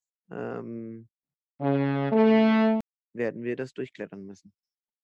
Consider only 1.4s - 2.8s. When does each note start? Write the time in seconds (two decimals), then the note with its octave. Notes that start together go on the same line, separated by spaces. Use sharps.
1.61 C#3
2.11 A3